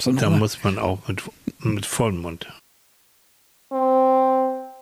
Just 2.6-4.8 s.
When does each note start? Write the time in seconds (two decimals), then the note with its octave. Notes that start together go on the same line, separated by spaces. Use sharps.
3.73 C4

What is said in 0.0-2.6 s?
so Da muss man auch mit, mit vollem Mund.